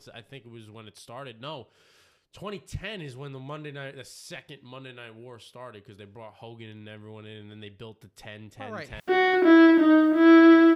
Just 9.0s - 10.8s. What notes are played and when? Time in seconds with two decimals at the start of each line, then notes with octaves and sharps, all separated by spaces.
9.09 F#4
9.45 E4
9.80 D#4
10.15 E4